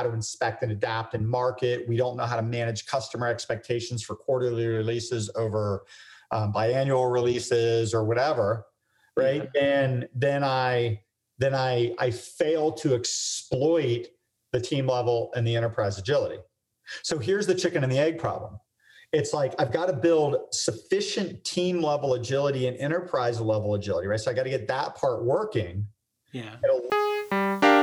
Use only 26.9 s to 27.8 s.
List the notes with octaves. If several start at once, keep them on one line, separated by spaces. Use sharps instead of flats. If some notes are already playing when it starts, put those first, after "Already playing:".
G#4
G3
D4 G4 A#4 F5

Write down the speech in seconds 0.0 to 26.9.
to inspect and adapt and market. We don't know how to manage customer expectations for quarterly releases over um, biannual releases or whatever, right? Yeah. And then I then I I fail to exploit the team level and the enterprise agility. So here's the chicken and the egg problem. It's like I've got to build sufficient team level agility and enterprise level agility, right? So I got to get that part working yeah. at a